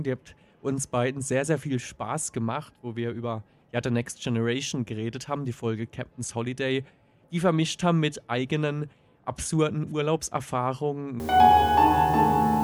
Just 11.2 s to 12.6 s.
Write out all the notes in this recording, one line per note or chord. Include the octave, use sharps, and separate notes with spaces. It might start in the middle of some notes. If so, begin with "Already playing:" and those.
Already playing: D#2
F#5
D#2 G#5
D#3 A5
A3 A5